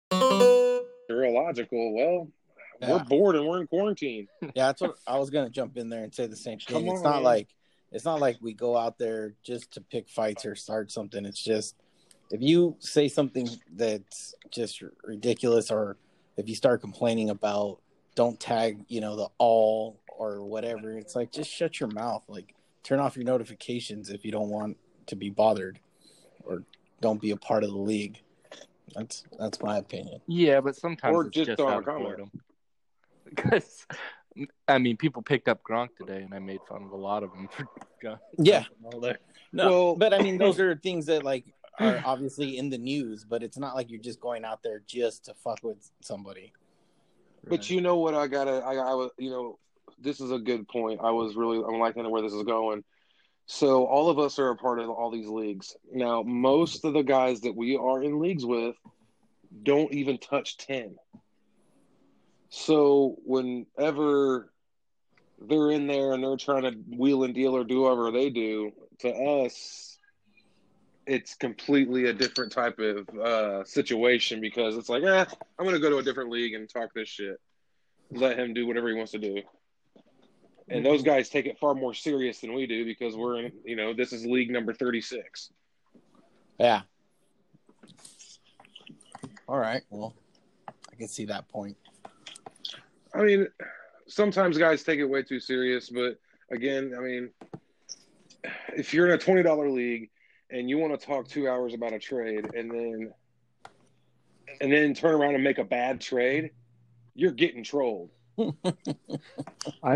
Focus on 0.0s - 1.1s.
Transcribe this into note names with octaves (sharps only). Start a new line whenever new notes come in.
F#3
C4
G3
B3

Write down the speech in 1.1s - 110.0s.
or illogical, well, Yeah. we're bored and we're in quarantine. Yeah, that's what I was gonna jump in there and say the same thing. It's not man. like it's not like we go out there just to pick fights or start something. It's just if you say something that's just ridiculous or if you start complaining about don't tag, you know, the all or whatever, it's like just shut your mouth. Like turn off your notifications if you don't want to be bothered or don't be a part of the league. That's that's my opinion. yeah. But sometimes Or it's just just, throw out of boredom. Because I mean, people picked up Gronk today, and I made fun of a lot of them for Gronk. Yeah. All. No, Well- but I mean, those are things that like are obviously in the news, but it's not like you're just going out there just to fuck with somebody. But you know what? I gotta. I, I was. You know, this is a good point. I was really. I'm liking where this is going. So all of us are a part of all these leagues. Now, most of the guys that we are in leagues with don't even touch ten. So whenever they're in there and they're trying to wheel and deal or do whatever they do, to us, it's completely a different type of uh, situation because it's like, eh, I'm going to go to a different league and talk this shit. Let him do whatever he wants to do. and those guys take it far more serious than we do because we're in. You know, this is league number thirty six. Yeah. All right. Well, I can see that point. I mean, sometimes guys take it way too serious, but again, I mean, if you're in a twenty dollar league and you want to talk two hours about a trade and then and then turn around and make a bad trade, you're getting trolled. I